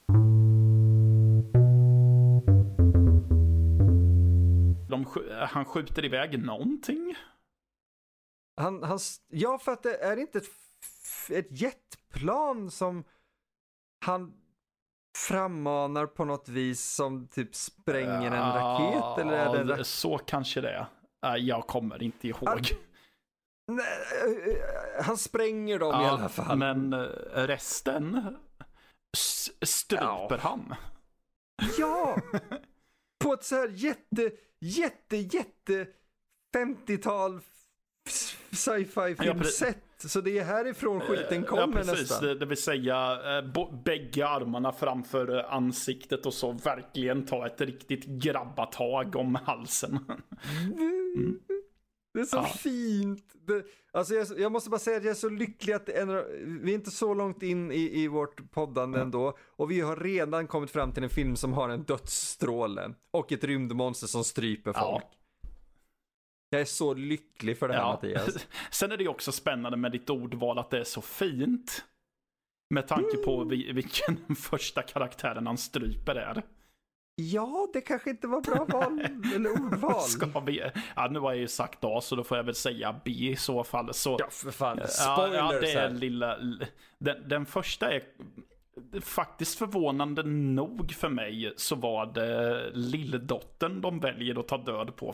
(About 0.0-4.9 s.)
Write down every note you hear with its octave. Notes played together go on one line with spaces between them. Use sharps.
G2
A2
B2
G2
F2
F2
E2
E2
G2
F2